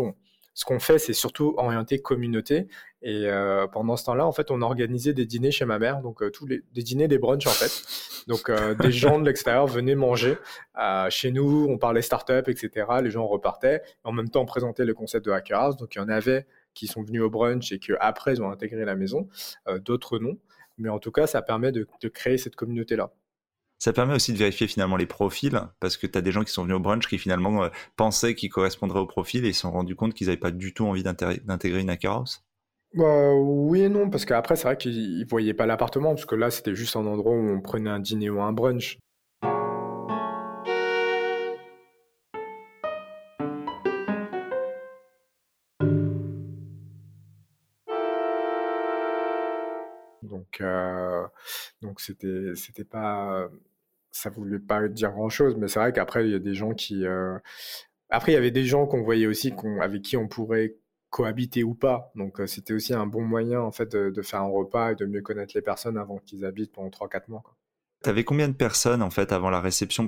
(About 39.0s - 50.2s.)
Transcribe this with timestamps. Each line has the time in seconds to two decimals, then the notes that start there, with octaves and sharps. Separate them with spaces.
39.42 A#2 C#3 F#3
40.09 A3 C#4
40.66 F#4 A#4
42.34 A4
42.84 D#5
43.40 D3
43.67 B5
43.85 G4
44.08 G#3
44.33 F#4
44.51 C5
45.80 G#2 D3 D#3 D4 F#4 G4
47.89 E4 F4 G4 A4 A#4 E5